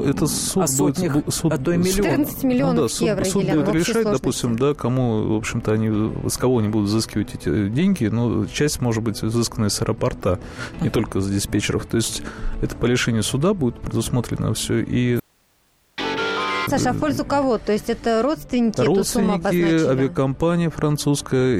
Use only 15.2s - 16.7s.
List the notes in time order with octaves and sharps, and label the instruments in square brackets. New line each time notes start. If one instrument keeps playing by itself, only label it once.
[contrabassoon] F#1 [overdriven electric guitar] C#4 B4 [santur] G4 A4
[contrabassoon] G2 [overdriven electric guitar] F#3 E4 [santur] A4 C#5 G5 [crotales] F6
[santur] B4 B5 C6 [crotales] D#6 D7
[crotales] B6 C7